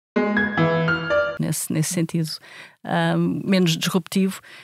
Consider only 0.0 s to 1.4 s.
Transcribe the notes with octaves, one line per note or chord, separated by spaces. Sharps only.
G#3
G#6
E3
F6
D5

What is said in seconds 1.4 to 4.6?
nesse, nesse sentido uh, menos disruptivo.